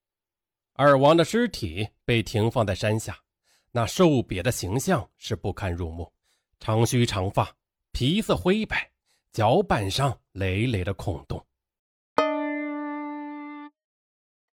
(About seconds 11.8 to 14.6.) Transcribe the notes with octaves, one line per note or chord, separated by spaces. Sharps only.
D4 D#5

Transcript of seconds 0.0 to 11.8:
二王的尸体被停放在山下，那瘦瘪的形象是不堪入目，长须长发，皮色灰白，脚板上累累的孔洞。